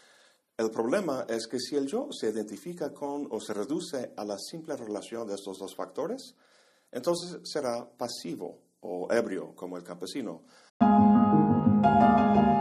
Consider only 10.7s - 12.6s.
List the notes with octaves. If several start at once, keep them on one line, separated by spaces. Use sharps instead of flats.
G#3 F5 G#5
G#2
G#3
D#3
G#2
G#2
D#2 F5 G#5
G#3 D5 F5
G#3 F5 G#5
D#2 F5 G#5